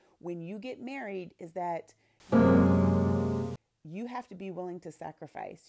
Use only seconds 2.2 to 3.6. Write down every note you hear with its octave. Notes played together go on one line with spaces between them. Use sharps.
F#2 C3 G#3 A#3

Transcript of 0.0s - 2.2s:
when you get married is that